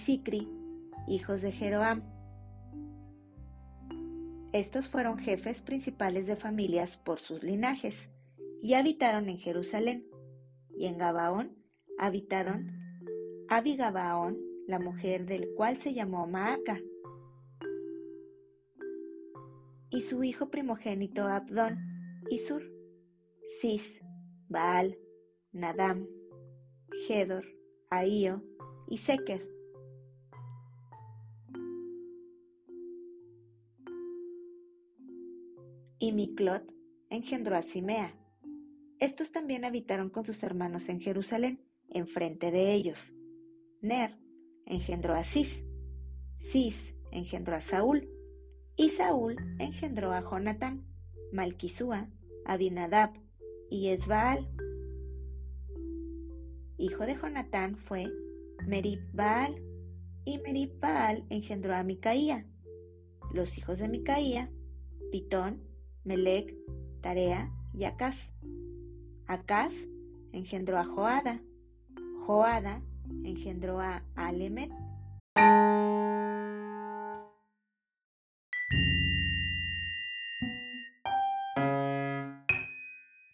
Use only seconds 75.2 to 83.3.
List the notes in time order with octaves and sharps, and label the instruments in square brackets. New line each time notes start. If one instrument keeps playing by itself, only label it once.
[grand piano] G#3 A5 A#6 D7
[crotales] B6
[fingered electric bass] C2 F2 C#3 [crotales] A#6 F7
[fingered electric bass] B3
[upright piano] G5
C#3
D#7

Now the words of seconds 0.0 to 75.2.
Sicri, hijos de Jeroam. Estos fueron jefes principales de familias por sus linajes, y habitaron en Jerusalén, y en Gabaón habitaron Abigabaón, la mujer del cual se llamó Maaca, y su hijo primogénito Abdón, y Sur, Cis, Baal, Nadam, Gedor, Ahío y Seker. Y Miclot engendró a Simea. Estos también habitaron con sus hermanos en Jerusalén, enfrente de ellos. Ner engendró a Cis. Cis engendró a Saúl. Y Saúl engendró a Jonatán, Malquisúa, Abinadab y Esbaal. Hijo de Jonatán fue Merib Baal, y Merib Baal engendró a Micaía. Los hijos de Micaía, Pitón, Melec, Tarea y Acaz. Acaz engendró a Joada. Joada engendró a Alemet,